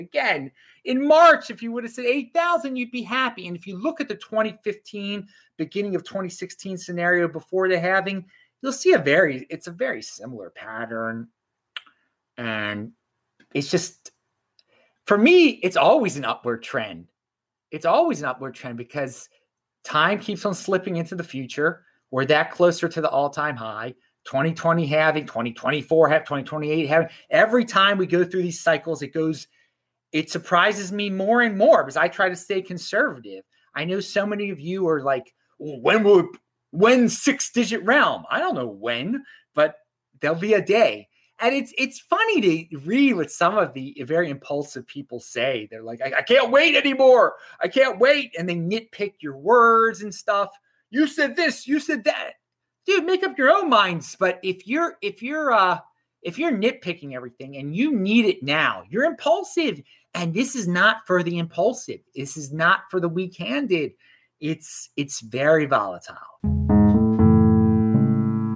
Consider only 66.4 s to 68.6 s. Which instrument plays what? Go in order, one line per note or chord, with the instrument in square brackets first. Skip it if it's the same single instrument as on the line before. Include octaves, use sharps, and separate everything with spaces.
[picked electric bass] E2 C#3 G#3
[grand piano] G#2
A2
[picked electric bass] F#2 C#3 E3 [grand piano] A2
[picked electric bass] C#3 G#3 C#4